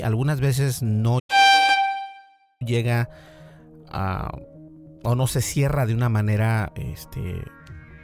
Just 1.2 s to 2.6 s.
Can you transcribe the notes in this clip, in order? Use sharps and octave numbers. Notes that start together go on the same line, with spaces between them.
G5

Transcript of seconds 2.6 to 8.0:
llega a... o no se cierra de una manera, este,